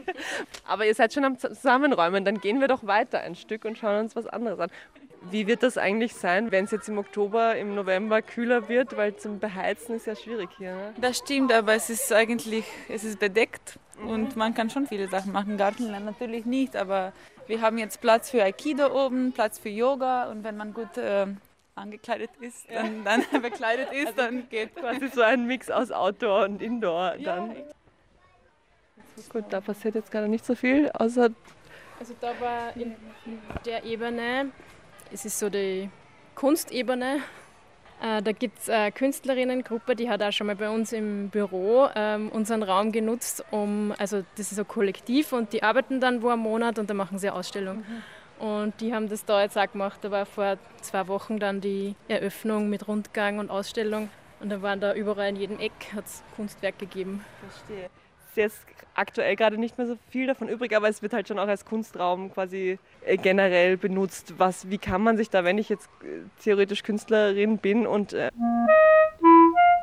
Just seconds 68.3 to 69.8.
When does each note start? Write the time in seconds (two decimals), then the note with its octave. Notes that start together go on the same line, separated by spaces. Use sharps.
68.36 A#3
68.67 D#5
69.23 E4
69.55 F5